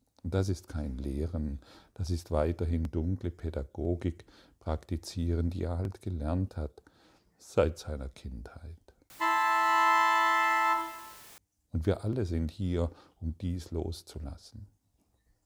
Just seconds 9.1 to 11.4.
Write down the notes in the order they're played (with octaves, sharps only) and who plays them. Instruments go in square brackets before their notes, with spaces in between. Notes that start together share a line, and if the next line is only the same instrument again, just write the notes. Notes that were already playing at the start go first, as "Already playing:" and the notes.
[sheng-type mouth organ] E4 A5 B5 C6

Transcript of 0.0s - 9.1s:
Und das ist kein Lehren, das ist weiterhin dunkle Pädagogik praktizieren, die er halt gelernt hat seit seiner Kindheit.